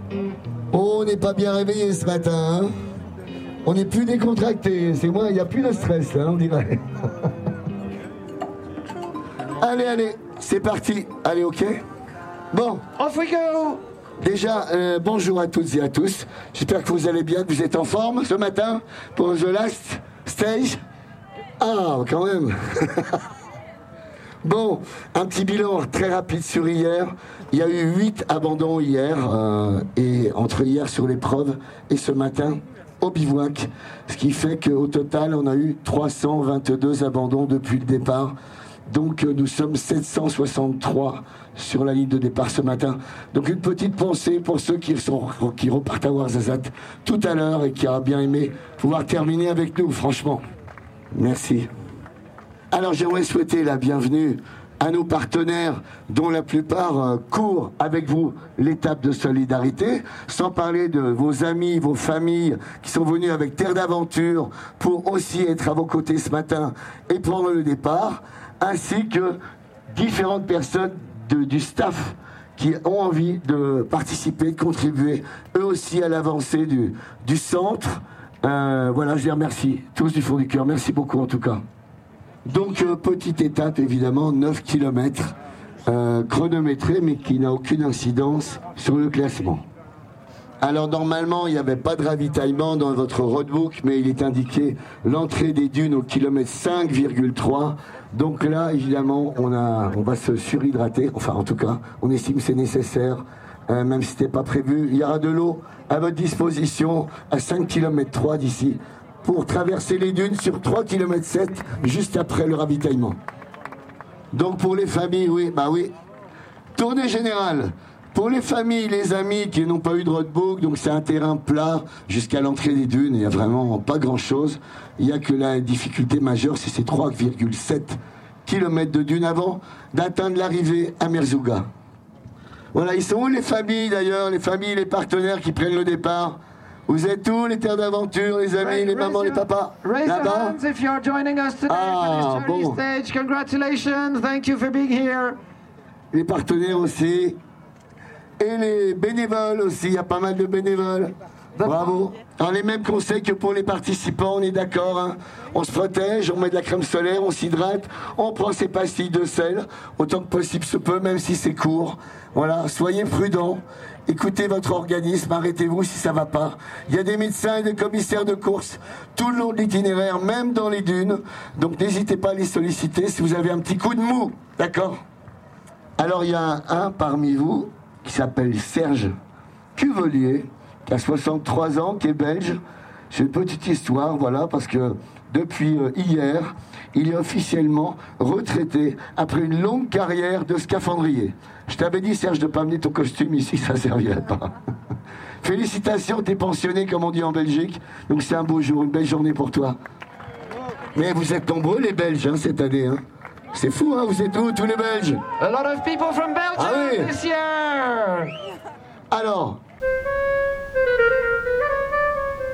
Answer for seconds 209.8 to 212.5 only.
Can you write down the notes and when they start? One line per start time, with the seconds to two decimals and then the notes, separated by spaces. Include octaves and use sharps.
209.82 C5
210.05 C#5
210.75 C5
210.86 B4
210.98 A#4
211.10 C5
211.22 A#4
211.45 B4
211.61 D5
211.69 C#5
211.92 D5
212.15 C#5
212.39 C5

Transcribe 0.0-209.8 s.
On n'est pas bien réveillé ce matin. Hein. on n'est plus décontracté. C'est moi, il n'y a plus de stress, là, on dirait. allez, allez, c'est parti. Allez, ok Bon. Off we go Déjà, euh, bonjour à toutes et à tous. J'espère que vous allez bien, que vous êtes en forme ce matin pour The Last Stage. Ah, quand même. bon, un petit bilan très rapide sur hier. Il y a eu 8 abandons hier, euh, et entre hier sur l'épreuve et ce matin au bivouac. Ce qui fait qu'au total, on a eu 322 abandons depuis le départ. Donc euh, nous sommes 763 sur la ligne de départ ce matin. Donc une petite pensée pour ceux qui, sont, qui repartent à Warzazat tout à l'heure et qui auraient bien aimé pouvoir terminer avec nous, franchement. Merci. Alors j'aimerais souhaiter la bienvenue à nos partenaires dont la plupart euh, courent avec vous l'étape de solidarité, sans parler de vos amis, vos familles qui sont venus avec Terre d'Aventure pour aussi être à vos côtés ce matin et prendre le départ ainsi que différentes personnes du staff qui ont envie de participer, de contribuer eux aussi à l'avancée du, centre. Euh, voilà, je les remercie tous du fond du cœur. Merci beaucoup en tout cas. Donc, euh, petite étape évidemment, 9 km euh, mais qui n'a aucune incidence sur le classement. Alors normalement, il n'y avait pas de ravitaillement dans votre roadbook, mais il est indiqué l'entrée des dunes au kilomètre 5,3. Donc là, évidemment, on, a, on va se surhydrater. Enfin, en tout cas, on estime que c'est nécessaire, euh, même si ce n'était pas prévu. Il y aura de l'eau à votre disposition à 5 km 3 d'ici pour traverser les dunes sur 3 km 7 juste après le ravitaillement. Donc pour les familles, oui, bah oui. Tournée générale. Pour les familles, les amis qui n'ont pas eu de roadbook, donc c'est un terrain plat jusqu'à l'entrée des dunes, il n'y a vraiment pas grand-chose. Il n'y a que la difficulté majeure, c'est ces 3,7 km de dunes avant d'atteindre l'arrivée à Merzouga. Voilà, ils sont où les familles d'ailleurs, les familles, les partenaires qui prennent le départ? Vous êtes où les terres d'aventure, les amis, les mamans, les papas Là-bas Ah, bon. Congratulations, thank you for being here. Les partenaires aussi. Et les bénévoles aussi, il y a pas mal de bénévoles. Bravo. Alors les mêmes conseils que pour les participants, on est d'accord. Hein. on se protège, on met de la crème solaire, on s'hydrate, on prend ses pastilles de sel autant que possible se peut, même si c'est court. Voilà, soyez prudents. Écoutez votre organisme, arrêtez-vous si ça va pas. Il y a des médecins et des commissaires de course tout le long de l'itinéraire, même dans les dunes. Donc n'hésitez pas à les solliciter si vous avez un petit coup de mou, d'accord? Alors il y a un parmi vous qui s'appelle Serge Cuvelier, qui a 63 ans, qui est belge. C'est une petite histoire, voilà, parce que depuis euh, hier, il est officiellement retraité après une longue carrière de scaphandrier. Je t'avais dit, Serge, de pas amener ton costume ici, ça servirait pas. Félicitations, t'es pensionné, comme on dit en Belgique. Donc c'est un beau jour, une belle journée pour toi. Mais vous êtes nombreux, les Belges, hein, cette année. Hein. C'est fou, hein, vous êtes où, tous les Belges? A lot of people from Belgium ah this year Alors,